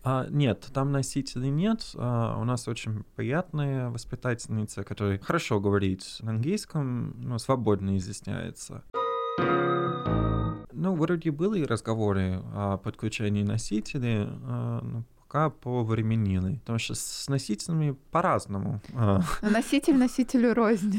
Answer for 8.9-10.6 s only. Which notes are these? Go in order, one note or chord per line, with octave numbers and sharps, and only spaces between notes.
A#4 C5 B5 D#6
C#3 F3 B3
A1 D#4